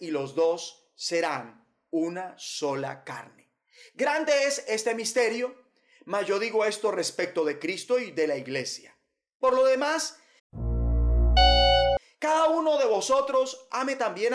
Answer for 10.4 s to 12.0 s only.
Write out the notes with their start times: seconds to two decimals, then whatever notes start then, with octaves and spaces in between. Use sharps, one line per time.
10.55 A#1
11.37 C#5 F#5 G5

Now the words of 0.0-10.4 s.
y los dos serán una sola carne. Grande es este misterio, mas yo digo esto respecto de Cristo y de la iglesia. Por lo demás,